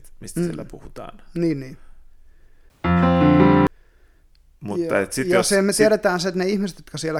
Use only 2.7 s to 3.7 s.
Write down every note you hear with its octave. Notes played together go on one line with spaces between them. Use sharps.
F2
C4
D3
G3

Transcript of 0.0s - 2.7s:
mistä mm. siellä puhutaan. Niin, niin.